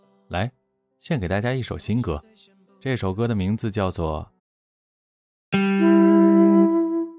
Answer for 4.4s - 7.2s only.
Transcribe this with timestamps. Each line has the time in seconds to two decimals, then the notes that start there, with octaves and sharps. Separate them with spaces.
5.54 G3
5.79 E4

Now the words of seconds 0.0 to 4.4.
：“来，献给大家一首新歌，这首歌的名字叫做